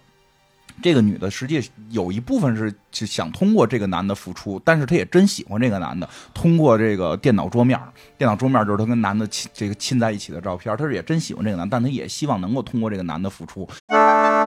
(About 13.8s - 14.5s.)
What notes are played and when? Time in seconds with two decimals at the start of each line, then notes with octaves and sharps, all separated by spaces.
13.91 A3 D4 A4 F#5
14.07 G5
14.23 A5